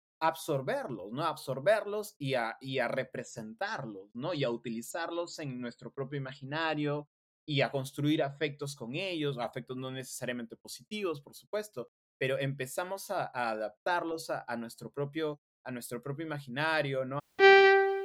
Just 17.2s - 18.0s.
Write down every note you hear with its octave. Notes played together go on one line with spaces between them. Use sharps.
G4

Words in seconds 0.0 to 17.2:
absorberlos, ¿no? Absorberlos y a, y a representarlos, ¿no? Y a utilizarlos en nuestro propio imaginario y a construir afectos con ellos, afectos no necesariamente positivos, por supuesto, pero empezamos a, adaptarlos a, nuestro propio, a nuestro propio imaginario, ¿no?